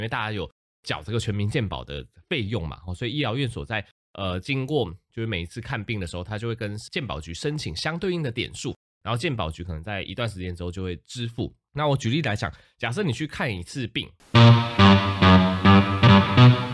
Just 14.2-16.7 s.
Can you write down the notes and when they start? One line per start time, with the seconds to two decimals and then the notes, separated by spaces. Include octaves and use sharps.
14.35 A#2
14.79 G2
15.22 F#2
15.65 G2
16.03 A#2
16.08 G2
16.37 B2